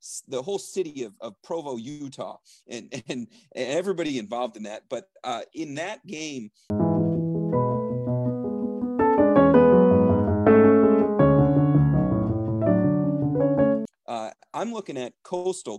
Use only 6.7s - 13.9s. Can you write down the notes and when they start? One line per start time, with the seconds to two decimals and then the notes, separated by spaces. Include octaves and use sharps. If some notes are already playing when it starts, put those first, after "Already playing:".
Already playing: G#2
6.80 E3
6.97 E3
7.15 E3
7.35 G#3
7.52 B2 B4 B5
7.71 A3
7.90 B2
8.07 B2
8.26 B3
8.44 G#3
8.62 B3
8.81 B3
8.99 C#4 A4 A5
9.18 G#3 D4 D5
9.36 E2 C#4 C#5
9.54 G#3 B3 B4
9.72 F#3
9.91 G#2
10.09 G#2
10.27 G#2
10.46 A3 C#4 A4
10.64 C#4
10.83 G#3
11.01 G#3
11.19 D2 C#4 C#5
11.38 D3
11.56 D3
11.75 D2
11.93 B1
12.11 A2
12.29 A2
12.48 A2
12.61 E5
12.66 F#3 D4 D5
12.84 D3
13.04 C#4
13.22 D3
13.35 B4
13.40 C#4 C#5
13.57 A3 C#4 C#5